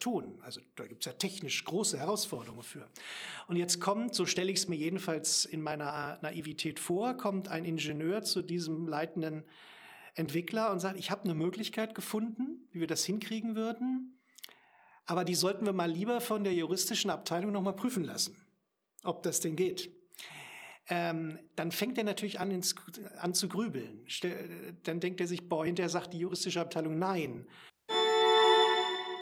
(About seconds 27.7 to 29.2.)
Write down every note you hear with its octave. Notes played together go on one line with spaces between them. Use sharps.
F#4 A4 B5 A6